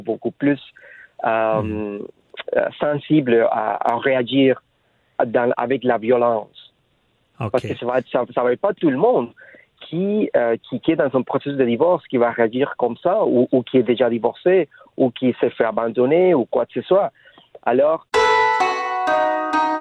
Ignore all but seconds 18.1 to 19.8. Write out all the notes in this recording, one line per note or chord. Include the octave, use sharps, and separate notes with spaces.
A4 B4
F#4
D#4
D#4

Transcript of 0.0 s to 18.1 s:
beaucoup plus euh, mm. sensible à, à réagir dans, avec la violence. Okay. Parce que ça va, être, ça, ça va être pas tout le monde qui, euh, qui, qui, est dans un processus de divorce qui va réagir comme ça, ou, ou qui est déjà divorcé, ou qui s'est fait abandonner, ou quoi que ce soit. Alors,